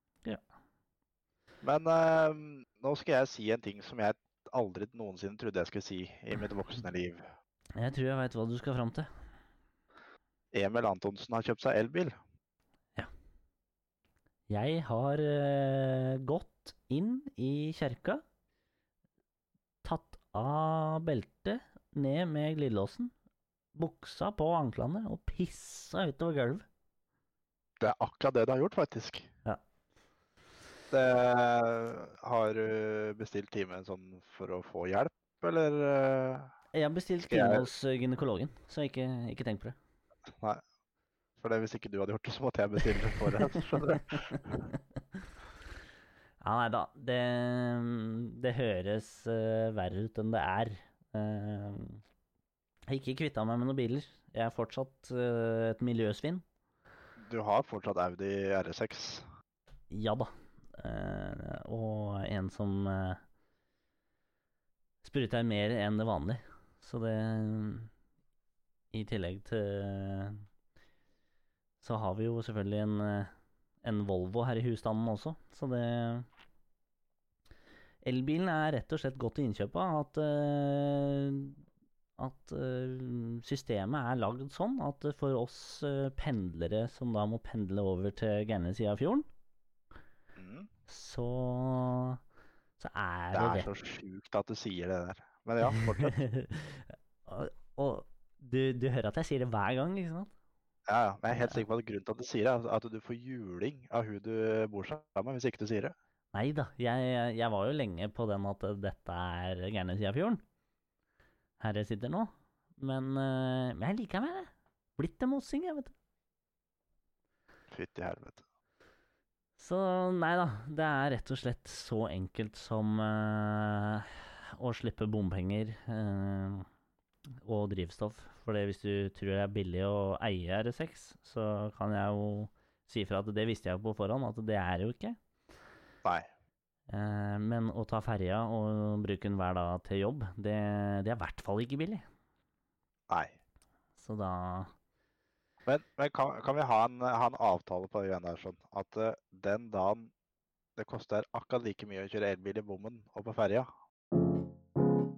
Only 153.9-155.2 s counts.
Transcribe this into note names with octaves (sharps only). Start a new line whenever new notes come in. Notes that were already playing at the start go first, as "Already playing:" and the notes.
F2 C#3 F3 A3
C#3 F3 G#3 B3